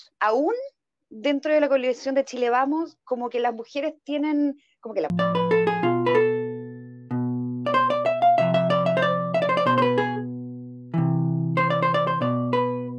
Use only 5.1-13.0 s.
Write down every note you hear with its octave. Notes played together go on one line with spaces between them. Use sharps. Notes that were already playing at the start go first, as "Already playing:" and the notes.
Already playing: A2 F3
D5
B4
A4
G#4
B2 F4
B4
A4
B2
D5
C5
D5
E5
F5
C3 F3 E5
E5
D5
E5
C5
D5
E5
D5
C5
D5
B2 C5
C5
B4
G#4
C3 E3
C5
D5
C5
D5
C5
B2 D5
B4